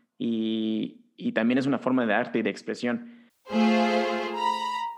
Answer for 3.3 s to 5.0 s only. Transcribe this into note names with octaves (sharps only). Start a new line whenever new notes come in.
A3 F4 G#4 C5
A#5 B5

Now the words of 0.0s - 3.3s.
y, y también es una forma de arte y de expresión.